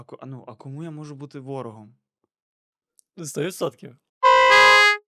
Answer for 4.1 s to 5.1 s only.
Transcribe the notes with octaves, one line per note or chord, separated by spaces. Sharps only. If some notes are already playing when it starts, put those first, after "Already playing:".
C5 B5
G#4